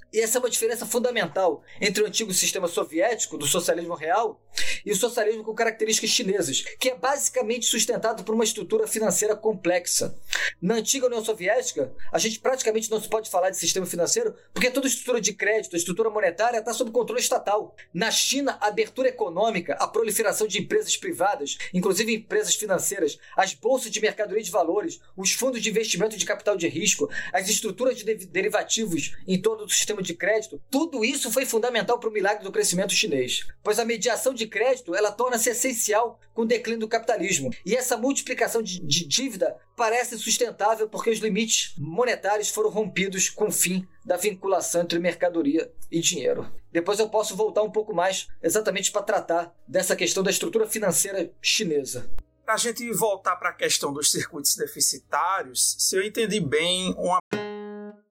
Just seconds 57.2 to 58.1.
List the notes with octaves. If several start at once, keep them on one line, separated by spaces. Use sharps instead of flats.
G#3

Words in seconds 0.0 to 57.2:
E essa é uma diferença fundamental entre o antigo sistema soviético, do socialismo real, e o socialismo com características chinesas, que é basicamente sustentado por uma estrutura financeira complexa. Na antiga União Soviética, a gente praticamente não se pode falar de sistema financeiro porque toda estrutura de crédito, a estrutura monetária está sob controle estatal. Na China, a abertura econômica, a proliferação de empresas privadas, inclusive empresas financeiras, as bolsas de mercadoria de valores, os fundos de investimento de capital de risco, as estruturas de derivativos em todo o sistema de crédito, tudo isso foi fundamental para o milagre do crescimento chinês, pois a mediação de crédito ela torna-se essencial com o declínio do capitalismo. E essa multiplicação de, de dívida parece sustentável porque os limites monetários foram rompidos com o fim da vinculação entre mercadoria e dinheiro. Depois eu posso voltar um pouco mais exatamente para tratar dessa questão da estrutura financeira chinesa. Para a gente voltar para a questão dos circuitos deficitários, se eu entendi bem, uma